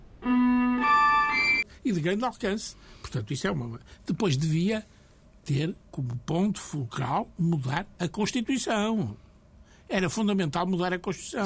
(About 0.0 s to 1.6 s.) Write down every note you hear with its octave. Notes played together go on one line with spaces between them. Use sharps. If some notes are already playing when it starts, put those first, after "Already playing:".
B3
A5 D6
C7 D7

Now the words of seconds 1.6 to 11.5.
e de grande alcance. Portanto, isso é uma. Depois devia ter como ponto fulcral mudar a Constituição era fundamental mudar a Constituição.